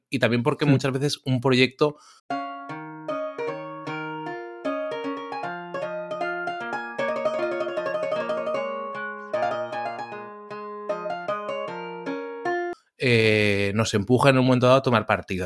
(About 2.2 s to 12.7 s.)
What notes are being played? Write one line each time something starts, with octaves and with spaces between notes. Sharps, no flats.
C#4 F5
D#3
C#4 D#5
A#4
D#3 C#5
D#3 A#4
F4
C#4 D#5
A#4
C#4
A#4
G#5
F3 F5
C#5
F3 D#5
D#5
F4 F5
F5
A#3
G#5
A#3 C#5
D#5
C#5
D#5
C#5
F4 D#5
C#5
D#5
C#5
F3 D#5
C#5
D#5
C#5
D#5
A#3 C#5
D#5
C#5
D#5
G#3 C#5
G#3
A#2 D#5
F5
D#5
A#2 G#5
F5
G#5
G#3
G#3
F3 D#5
F5
G#3 D#5
C#5
F3 A#4
C#4 A#4
F4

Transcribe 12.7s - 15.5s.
eh, nos empuja en un momento dado a tomar partido.